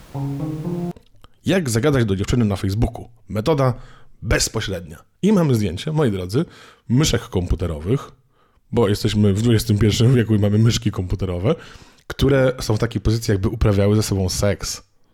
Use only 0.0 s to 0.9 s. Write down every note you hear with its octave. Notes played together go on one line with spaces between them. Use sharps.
C#3
D#3
F3